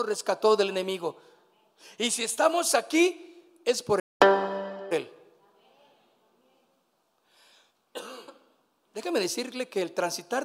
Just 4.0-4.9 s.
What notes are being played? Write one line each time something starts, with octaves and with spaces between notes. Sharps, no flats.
G3